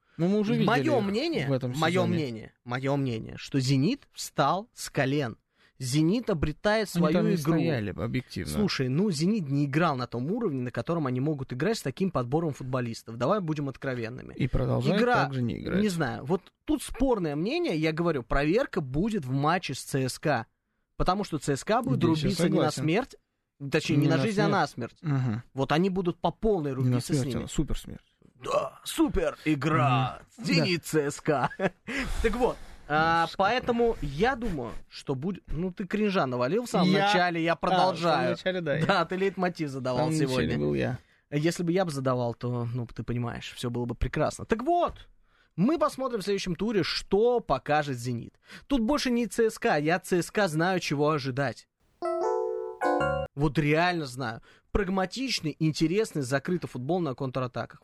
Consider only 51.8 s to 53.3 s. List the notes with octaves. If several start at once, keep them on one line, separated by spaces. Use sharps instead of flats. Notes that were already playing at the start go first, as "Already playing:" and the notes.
F4 E5
F#4 A4 B4
D4 F4 B4 C5 F#5 G#5
D2 C5 C#5 F#5 F6